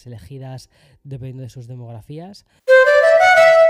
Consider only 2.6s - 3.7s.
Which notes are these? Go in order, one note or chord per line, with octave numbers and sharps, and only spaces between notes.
C5
D5
E5
F#5
E5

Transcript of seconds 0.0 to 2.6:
elegidas dependiendo de sus demografías,